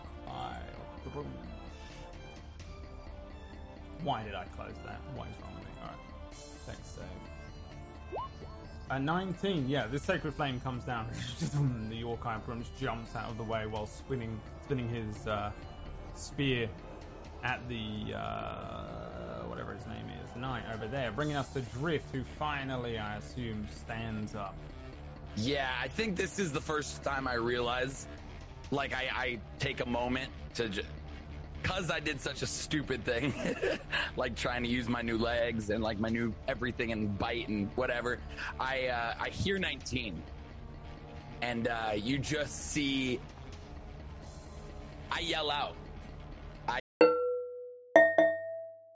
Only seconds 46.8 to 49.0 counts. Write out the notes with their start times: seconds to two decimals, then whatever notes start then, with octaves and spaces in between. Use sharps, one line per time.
47.01 B4
47.96 E5
48.18 E5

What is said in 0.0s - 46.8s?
I. Why did I close that? What is wrong with me? Alright. Thanks, save. A 19, yeah, this Sacred Flame comes down. the Orc Eye Gruumsh jumps out of the way while spinning, spinning his uh, spear at the uh, whatever his name is, knight over there, bringing us to Drift, who finally, I assume, stands up. Yeah, I think this is the first time I realize, like, I, I take a moment to just. Cause I did such a stupid thing, like trying to use my new legs and like my new everything and bite and whatever. I uh, I hear 19, and uh, you just see. I yell out, I